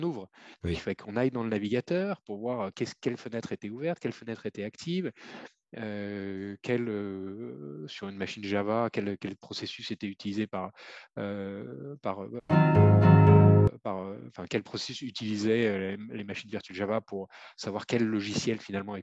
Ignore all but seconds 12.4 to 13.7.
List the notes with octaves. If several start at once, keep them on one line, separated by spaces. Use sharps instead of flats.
D#3 F#3 C4 F4
G#2
D#3 F#3 C4 F4
G#2